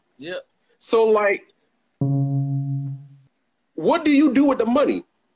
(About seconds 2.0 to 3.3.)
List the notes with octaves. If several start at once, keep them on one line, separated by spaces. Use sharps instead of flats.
C#3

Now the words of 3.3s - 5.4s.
what do you do with the money?